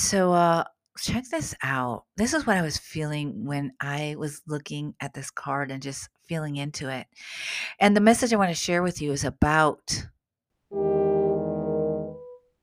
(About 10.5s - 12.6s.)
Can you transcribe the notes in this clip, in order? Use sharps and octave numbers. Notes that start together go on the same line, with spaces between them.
E2 D#3 G#3 G4
A#4
B4